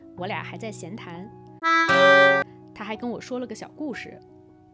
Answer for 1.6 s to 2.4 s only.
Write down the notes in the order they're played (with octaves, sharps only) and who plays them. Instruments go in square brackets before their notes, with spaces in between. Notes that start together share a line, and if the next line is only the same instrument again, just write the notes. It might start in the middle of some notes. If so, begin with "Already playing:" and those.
[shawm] E4
[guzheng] C#3 F#3 [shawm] G4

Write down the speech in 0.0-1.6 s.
我俩还在闲谈。